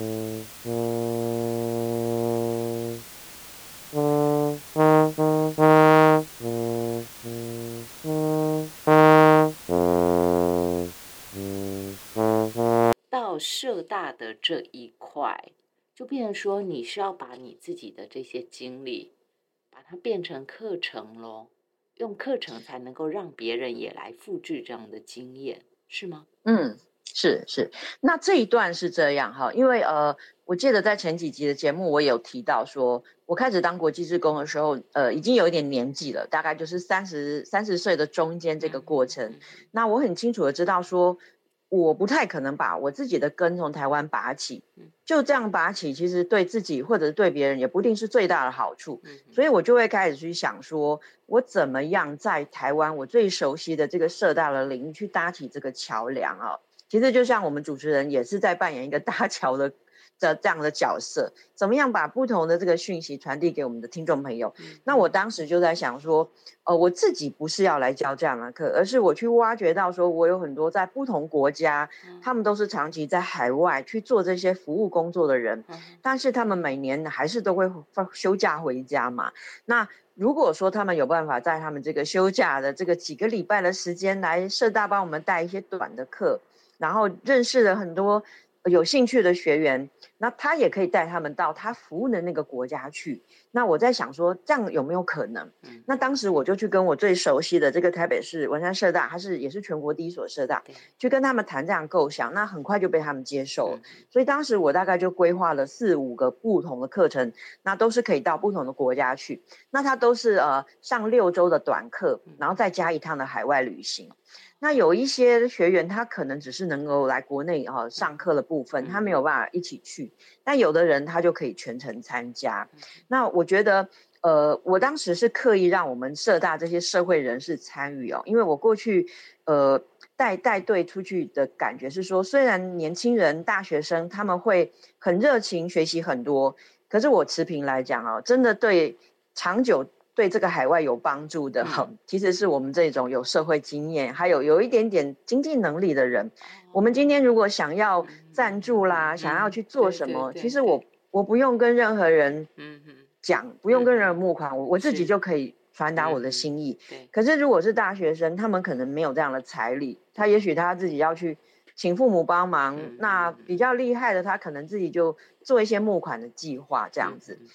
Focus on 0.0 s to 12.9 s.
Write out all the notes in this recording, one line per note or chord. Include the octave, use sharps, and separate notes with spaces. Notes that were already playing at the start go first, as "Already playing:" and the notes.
Already playing: A2
A#2
D3
D#3
D#3
D#3
A#2
A#2
D#3
D#3
F2
G2
A2
A#2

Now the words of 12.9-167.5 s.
到社大的这一块，就变成说你是要把你自己的这些经历，把它变成课程喽。用课程才能够让别人也来复制这样的经验，是吗？嗯，是是。那这一段是这样哈，因为呃，我记得在前几集的节目我有提到说，我开始当国际志工的时候，呃，已经有一点年纪了，大概就是三十三十岁的中间这个过程。那我很清楚的知道说。我不太可能把我自己的根从台湾拔起，就这样拔起，其实对自己或者是对别人也不一定是最大的好处。所以我就会开始去想，说我怎么样在台湾我最熟悉的这个社大的领域去搭起这个桥梁啊？其实就像我们主持人也是在扮演一个搭桥的。的这样的角色，怎么样把不同的这个讯息传递给我们的听众朋友？那我当时就在想说，呃，我自己不是要来教这样的课，而是我去挖掘到，说我有很多在不同国家，他们都是长期在海外去做这些服务工作的人，但是他们每年还是都会放休假回家嘛。那如果说他们有办法在他们这个休假的这个几个礼拜的时间来社大帮我们带一些短的课，然后认识了很多。有兴趣的学员，那他也可以带他们到他服务的那个国家去。那我在想说，这样有没有可能？那当时我就去跟我最熟悉的这个台北市文山社大，它是也是全国第一所社大，去跟他们谈这样构想。那很快就被他们接受了。所以当时我大概就规划了四五个不同的课程，那都是可以到不同的国家去。那它都是呃上六周的短课，然后再加一趟的海外旅行。那有一些学员，他可能只是能够来国内哈上课的部分，他没有办法一起去。但有的人他就可以全程参加。那我觉得，呃，我当时是刻意让我们社大这些社会人士参与哦，因为我过去呃带带队出去的感觉是说，虽然年轻人、大学生他们会很热情学习很多，可是我持平来讲哦，真的对长久。对这个海外有帮助的，哈，其实是我们这种有社会经验，还有有一点点经济能力的人。我们今天如果想要赞助啦，想要去做什么，其实我我不用跟任何人讲，不用跟人募款，我我自己就可以传达我的心意。可是如果是大学生，他们可能没有这样的财力，他也许他自己要去。请父母帮忙，那比较厉害的，他可能自己就做一些募款的计划这样子。